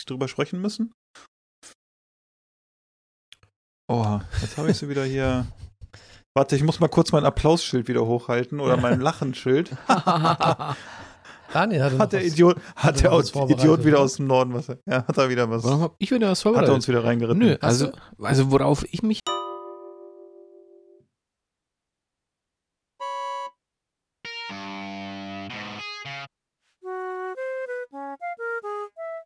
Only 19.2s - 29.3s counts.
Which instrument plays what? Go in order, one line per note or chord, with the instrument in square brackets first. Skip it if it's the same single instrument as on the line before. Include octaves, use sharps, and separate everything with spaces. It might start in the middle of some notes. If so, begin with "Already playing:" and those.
[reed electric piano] F4 G4 D5 [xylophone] B5 D#6
[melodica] C#5 B5
[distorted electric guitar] A#4
G2
G#2 B2
G#4
C#3
[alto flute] F#4
C5
B4
C#4
F5
A#4
G#4
E5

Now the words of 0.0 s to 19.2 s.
drüber sprechen müssen? Oh, jetzt habe ich sie wieder hier. Warte, ich muss mal kurz mein Applausschild wieder hochhalten oder mein Lachenschild. Daniel hatte Hat noch der was- Idiot, hat der Idiot wieder aus dem Norden was? Ja, hat er wieder was? Warum hab ich wieder was Hat vorbereitet? er uns wieder reingeritten? Nö, also, also worauf ich mich